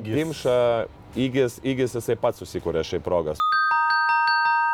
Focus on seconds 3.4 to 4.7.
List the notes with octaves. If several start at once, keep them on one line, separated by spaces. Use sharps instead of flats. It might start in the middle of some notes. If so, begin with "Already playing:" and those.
Already playing: D#6
G6
A#5
G6
A#5
G6
A#5